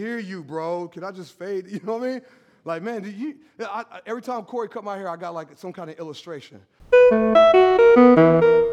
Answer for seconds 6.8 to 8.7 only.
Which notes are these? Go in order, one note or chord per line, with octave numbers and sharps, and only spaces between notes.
B4
A3
E5
F#4
A#4
B3
E3
A#4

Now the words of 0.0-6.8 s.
hear you, bro. Can I just fade? You know what I mean? Like, man, you, I, every time Corey cut my hair, I got like some kind of illustration.